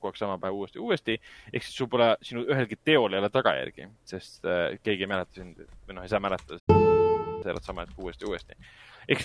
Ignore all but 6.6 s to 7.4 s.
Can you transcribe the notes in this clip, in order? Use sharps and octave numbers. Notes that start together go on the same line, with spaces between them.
A4